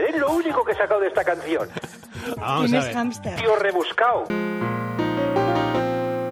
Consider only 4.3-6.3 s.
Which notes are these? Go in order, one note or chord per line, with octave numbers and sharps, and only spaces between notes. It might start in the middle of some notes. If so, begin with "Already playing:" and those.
Already playing: F3 G#3
A#2
F3 D#4
C#4
A#2 G4
F4
D#4
F3 C4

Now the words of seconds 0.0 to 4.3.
Es lo único que he sacado de esta canción. Vamos a Tienes ver. hámster. Tío rebuscado.